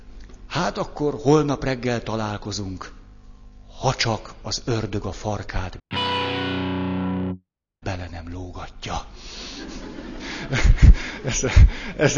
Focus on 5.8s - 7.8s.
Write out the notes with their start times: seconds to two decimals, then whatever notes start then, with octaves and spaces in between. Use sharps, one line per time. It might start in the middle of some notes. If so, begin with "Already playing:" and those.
5.93 F#2 B4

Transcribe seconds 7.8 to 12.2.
bele nem lógatja. ez, ez